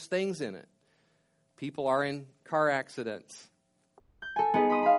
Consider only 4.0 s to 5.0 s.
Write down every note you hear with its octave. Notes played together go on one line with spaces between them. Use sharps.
G6
A4 G#5
B3 D#4 G#4 B4
B5 C6 D#6
F5 B5